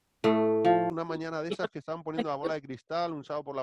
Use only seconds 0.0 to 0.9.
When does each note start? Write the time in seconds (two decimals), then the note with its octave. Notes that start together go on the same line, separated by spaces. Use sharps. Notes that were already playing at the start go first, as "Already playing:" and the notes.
0.24 A2 A3
0.65 F3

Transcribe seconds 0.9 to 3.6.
Una mañana de esas que estaban poniendo la bola de cristal un sábado por la